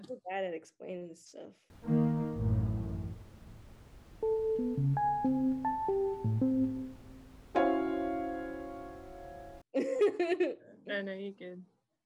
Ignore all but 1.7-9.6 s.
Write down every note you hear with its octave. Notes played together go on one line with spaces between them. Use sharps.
D#3 A#3
A1 F#2 A2
A4
B3
C#3
G#5
C4
A5
G4
A2
C4
C#4 E4 F#4 C5 C#5 F5